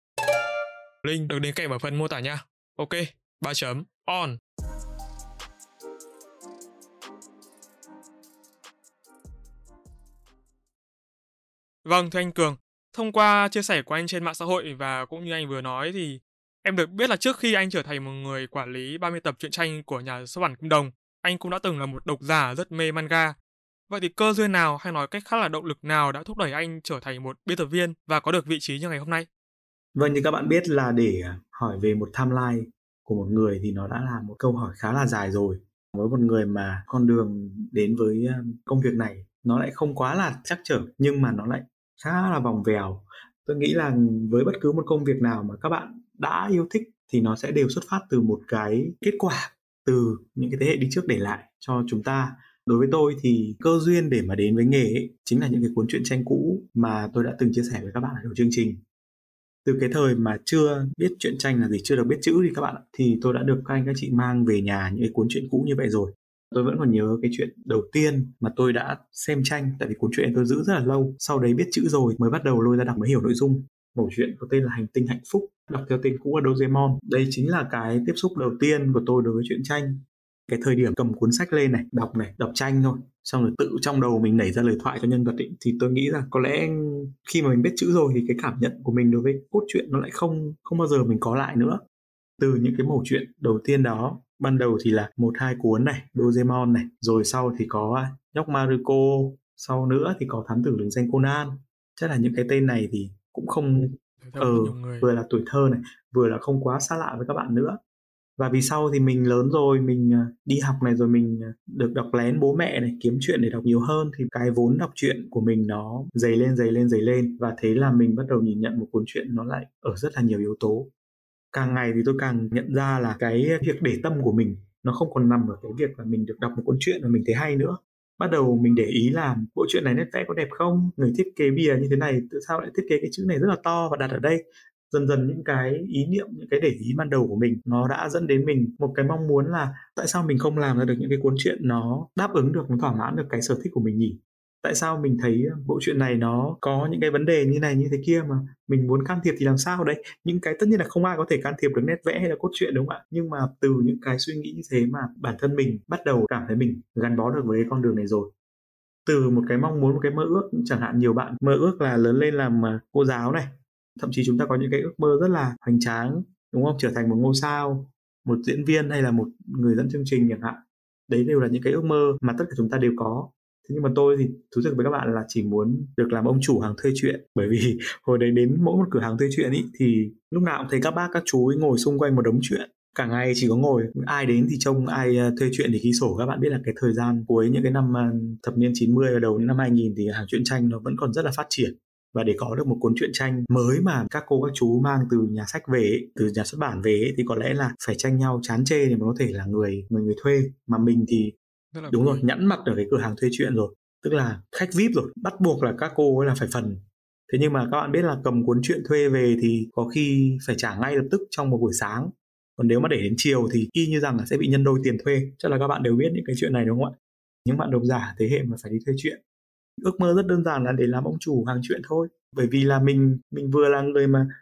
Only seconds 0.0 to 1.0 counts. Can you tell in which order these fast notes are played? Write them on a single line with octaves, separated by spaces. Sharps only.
A5 G#5 D5 F5